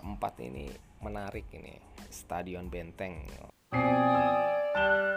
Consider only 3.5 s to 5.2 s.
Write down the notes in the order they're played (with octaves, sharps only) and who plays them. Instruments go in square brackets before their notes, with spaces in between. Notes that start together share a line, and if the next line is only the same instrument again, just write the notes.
[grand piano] B2 C4 C7 [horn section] F3 G5 G#5 [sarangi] D5 [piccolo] D#6
[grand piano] E6
[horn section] G3 [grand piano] A5 E7 G7 [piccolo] F#6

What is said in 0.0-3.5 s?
4 ini menarik ini, Stadion Benteng.